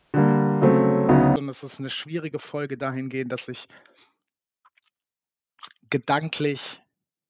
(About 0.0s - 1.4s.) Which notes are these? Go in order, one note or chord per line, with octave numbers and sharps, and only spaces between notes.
D3 G3 A#3
C#3 F#3 A3 C4
D2 C#3 F#3 B3 D#4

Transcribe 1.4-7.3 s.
Und es ist eine schwierige Folge dahingehend, dass ich gedanklich